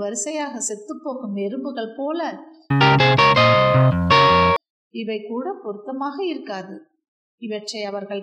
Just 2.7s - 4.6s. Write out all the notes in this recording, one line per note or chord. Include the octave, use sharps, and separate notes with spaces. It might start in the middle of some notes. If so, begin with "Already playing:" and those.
Already playing: C#3
C#2 G4 A#4
C3 G#4 C5
C#2 A#4 C#5
A#2 C5 D#5
C2
C3
F2
C#3 A#4 C#5
F2